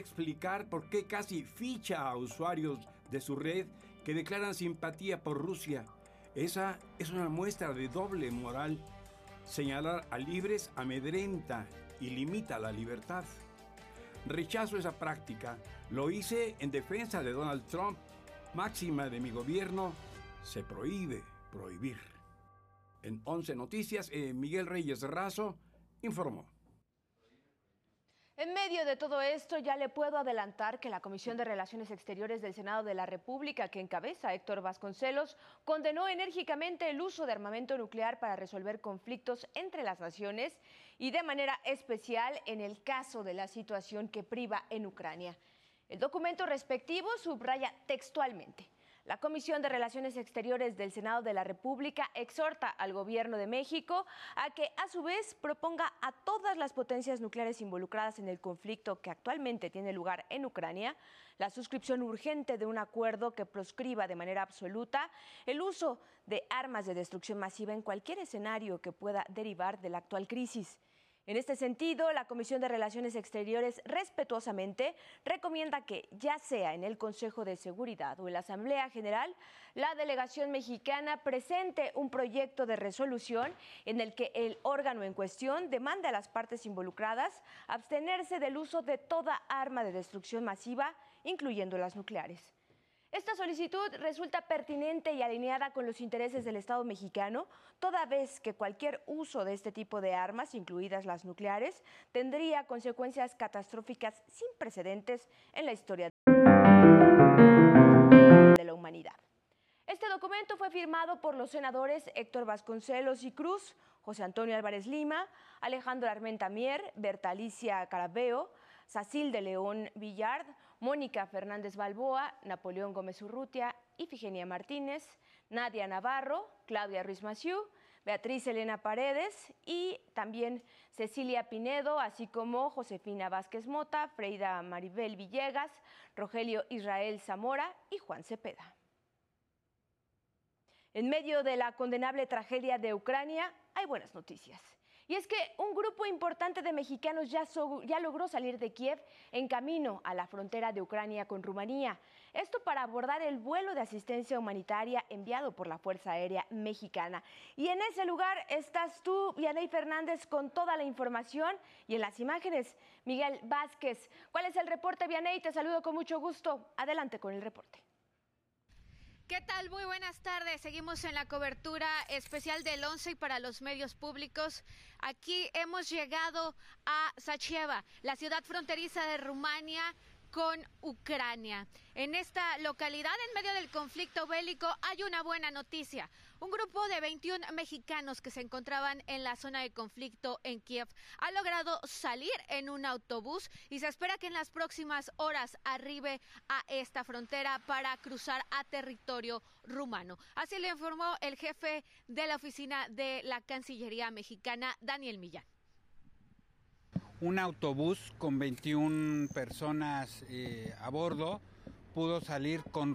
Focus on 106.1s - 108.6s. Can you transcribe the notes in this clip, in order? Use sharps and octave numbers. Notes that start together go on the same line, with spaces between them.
C4
G2
G3
E3
F4
C#3
A#3
E3
C3
C3
C4
F3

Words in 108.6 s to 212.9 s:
de la humanidad. Este documento fue firmado por los senadores Héctor Vasconcelos y Cruz, José Antonio Álvarez Lima, Alejandro Armenta Mier, Bertalicia Carabeo, Sacil de León Villard, Mónica Fernández Balboa, Napoleón Gómez Urrutia, Ifigenia Martínez, Nadia Navarro, Claudia Ruiz Maciú, Beatriz Elena Paredes y también Cecilia Pinedo, así como Josefina Vázquez Mota, Freida Maribel Villegas, Rogelio Israel Zamora y Juan Cepeda. En medio de la condenable tragedia de Ucrania, hay buenas noticias. Y es que un grupo importante de mexicanos ya, logró salir de Kiev en camino a la frontera de Ucrania con Rumanía. Esto para abordar el vuelo de asistencia humanitaria enviado por la Fuerza Aérea Mexicana. Y en ese lugar estás tú, Vianey Fernández, con toda la información y en las imágenes, Miguel Vázquez. ¿Cuál es el reporte, Vianey? Te saludo con mucho gusto. Adelante con el reporte. ¿Qué tal? Muy buenas tardes. Seguimos en la cobertura especial del 11 y para los medios públicos. Aquí hemos llegado a Sacheva, la ciudad fronteriza de Rumania con Ucrania. En esta localidad, en medio del conflicto bélico, hay una buena noticia. Un grupo de 21 mexicanos que se encontraban en la zona de conflicto en Kiev ha logrado salir en un autobús y se espera que en las próximas horas arribe a esta frontera para cruzar a territorio rumano. Así le informó el jefe de la oficina de la Cancillería mexicana, Daniel Millán un autobús con 21 personas eh, a bordo pudo salir con